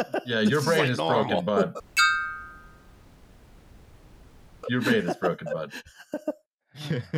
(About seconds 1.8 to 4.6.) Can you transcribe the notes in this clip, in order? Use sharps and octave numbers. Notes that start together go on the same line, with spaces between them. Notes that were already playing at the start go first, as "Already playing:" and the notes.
D#6 F6 G6 C#7 E7